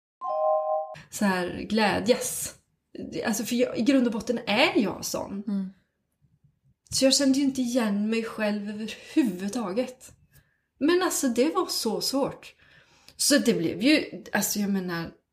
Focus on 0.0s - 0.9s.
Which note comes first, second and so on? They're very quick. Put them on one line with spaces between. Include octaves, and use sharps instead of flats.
C6 F#5 G5 D#5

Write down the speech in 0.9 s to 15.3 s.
så här glädjas. Alltså för jag, i grund och botten är jag sån. Så jag kände ju inte igen mig själv överhuvudtaget. Men alltså det var så svårt. Så det blev ju, alltså jag menar,